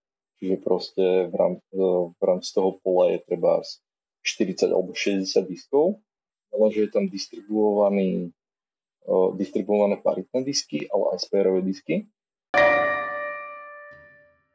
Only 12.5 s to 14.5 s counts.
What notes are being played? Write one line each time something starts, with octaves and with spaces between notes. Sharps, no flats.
D5 A#6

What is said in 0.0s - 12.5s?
Čiže proste v, rám, v rámci toho pola je treba 40 alebo 60 diskov, ale že je tam distribuovaný, distribuované paritné disky, ale aj spérové disky.